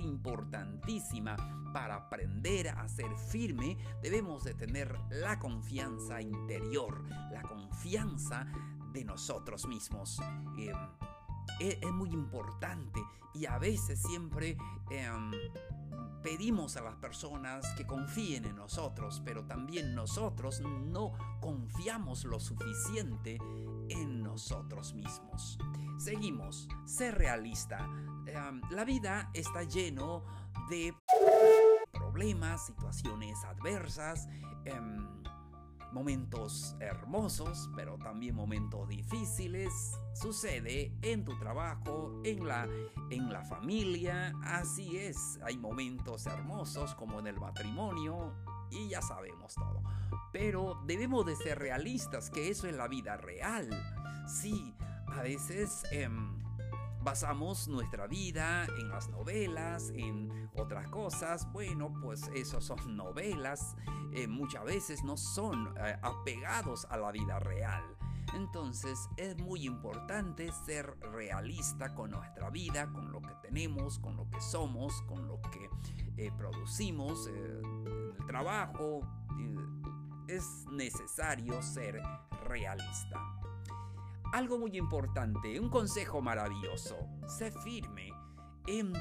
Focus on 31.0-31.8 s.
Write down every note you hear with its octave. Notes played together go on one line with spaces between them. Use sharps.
F#5
A4
G4
E5
A4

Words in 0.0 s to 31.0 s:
importantísima para aprender a ser firme. Debemos de tener la confianza interior, la confianza de nosotros mismos. Em, es, muy importante y a veces siempre em, pedimos a las personas que confíen en nosotros, pero también nosotros no confiamos lo suficiente en nosotros mismos. Seguimos, ser realista. Em, la vida está lleno de